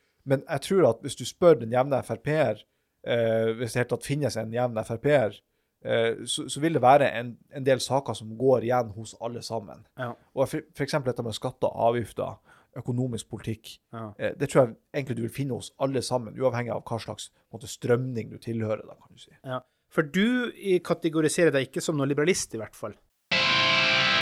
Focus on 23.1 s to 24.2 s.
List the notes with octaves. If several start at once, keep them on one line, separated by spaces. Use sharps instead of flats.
E4 C5